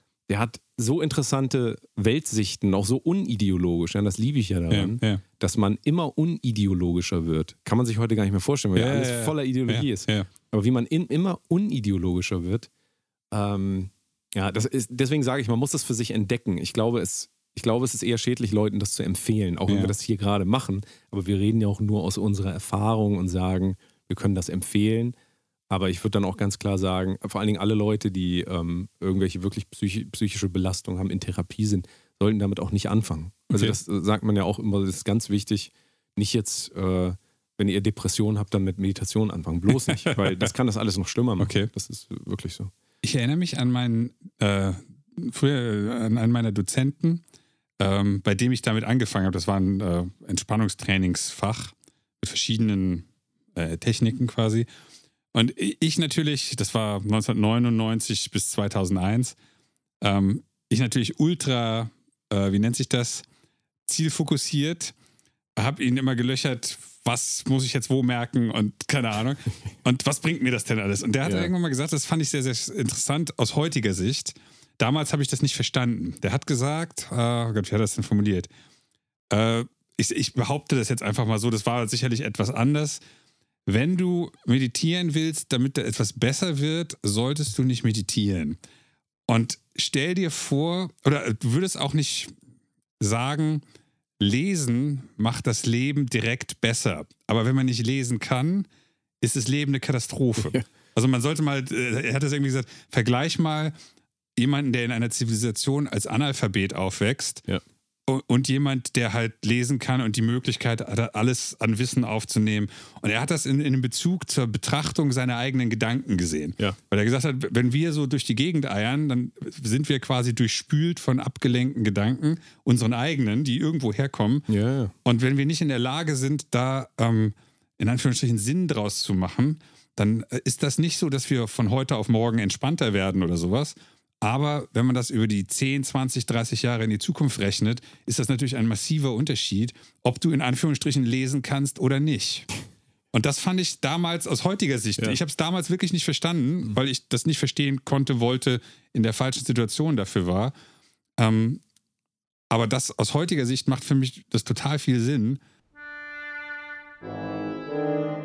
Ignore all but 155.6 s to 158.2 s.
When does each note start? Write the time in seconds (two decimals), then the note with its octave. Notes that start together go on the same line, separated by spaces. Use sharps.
155.74 D4
157.02 G#1 E3 E4
157.67 D3 D#3 G#3 C4 D4